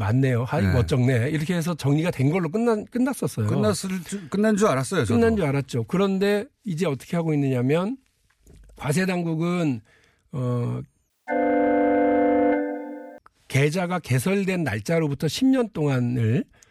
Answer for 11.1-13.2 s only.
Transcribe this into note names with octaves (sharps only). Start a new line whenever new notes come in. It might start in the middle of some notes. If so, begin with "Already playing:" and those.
B3 D4 B4 C5 D5 F5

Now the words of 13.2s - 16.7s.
계좌가 개설된 날짜로부터 10년 동안을